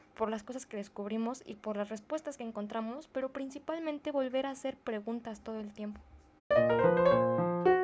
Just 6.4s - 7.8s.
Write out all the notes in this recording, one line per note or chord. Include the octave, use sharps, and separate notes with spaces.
D5
A#2 D#5
A#4
C5
F3 B4
C5
C#5
A#2 C5
F3
F#4